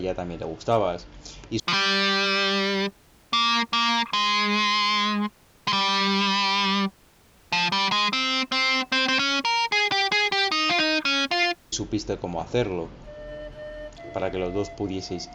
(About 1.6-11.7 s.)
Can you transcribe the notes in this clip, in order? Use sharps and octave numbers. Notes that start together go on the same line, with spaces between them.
F3
G3
A#3
A#3
G#3
G#3
G3
F3
G3
G#3
C4
C4
C4
C4
C#4
A#4
G#4
G4
G#4
G4
D#4
F4
D#4
C#4
F4